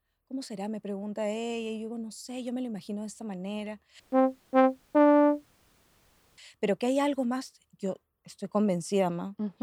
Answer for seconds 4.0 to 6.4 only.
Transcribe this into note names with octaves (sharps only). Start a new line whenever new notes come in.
C4
C4
D4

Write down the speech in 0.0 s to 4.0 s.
¿Cómo será? Me pregunta ella y yo digo, no sé, yo me lo imagino de esta manera,